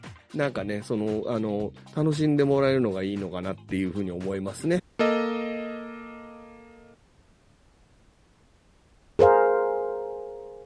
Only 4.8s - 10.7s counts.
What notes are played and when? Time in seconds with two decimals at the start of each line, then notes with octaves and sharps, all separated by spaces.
4.99 A#3 A4 D#5
9.19 G#4 A#4 C5 F5